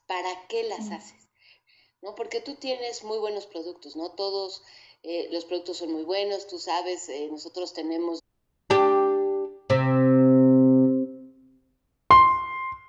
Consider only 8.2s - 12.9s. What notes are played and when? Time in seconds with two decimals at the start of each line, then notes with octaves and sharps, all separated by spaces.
8.70 D4 G4
9.70 C3
12.11 C6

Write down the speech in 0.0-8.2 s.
para qué las haces. ¿No? Porque tú tienes muy buenos productos, ¿no? Todos eh, los productos son muy buenos, tú sabes, eh, nosotros tenemos